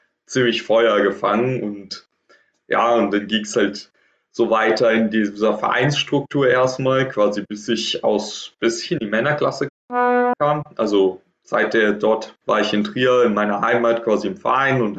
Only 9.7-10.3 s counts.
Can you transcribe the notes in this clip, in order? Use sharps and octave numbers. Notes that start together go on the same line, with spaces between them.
B3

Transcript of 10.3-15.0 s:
kam. Also seit der dort war ich in Trier in meiner Heimat quasi im Verein und